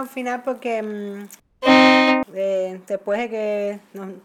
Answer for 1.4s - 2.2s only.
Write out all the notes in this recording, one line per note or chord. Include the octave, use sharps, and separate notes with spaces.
C4 D#4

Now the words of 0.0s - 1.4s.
al final porque mm,